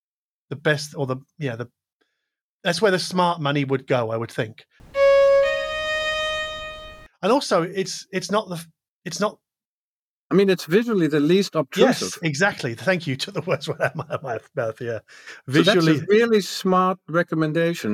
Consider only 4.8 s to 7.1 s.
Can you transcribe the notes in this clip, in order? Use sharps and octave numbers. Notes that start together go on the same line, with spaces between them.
C#5
D#5